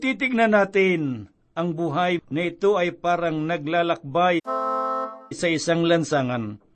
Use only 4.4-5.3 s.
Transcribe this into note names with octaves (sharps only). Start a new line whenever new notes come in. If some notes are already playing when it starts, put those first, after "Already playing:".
A3 C4